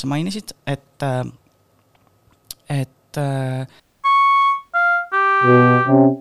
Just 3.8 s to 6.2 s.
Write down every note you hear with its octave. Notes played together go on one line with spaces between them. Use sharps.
C#6
F5
G4
B2
C3 C#4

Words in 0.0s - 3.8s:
sa mainisid, et, et,